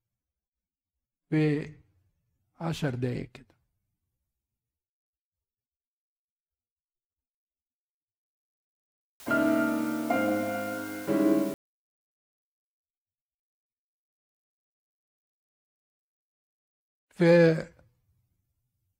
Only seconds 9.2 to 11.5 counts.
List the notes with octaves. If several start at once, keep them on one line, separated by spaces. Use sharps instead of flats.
C#2 A#3 D4 D#4 E5 F6
G#2 C4 F5
D#3 G3 G#3 C#4 E4